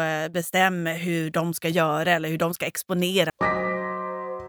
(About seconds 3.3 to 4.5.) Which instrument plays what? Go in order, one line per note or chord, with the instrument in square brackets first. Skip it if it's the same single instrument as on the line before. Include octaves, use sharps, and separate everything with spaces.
[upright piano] F#3 [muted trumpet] C5 [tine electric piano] D#5 [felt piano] D6 A#6 B6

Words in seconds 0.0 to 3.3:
eh, bestämma hur de ska göra eller hur de ska exponera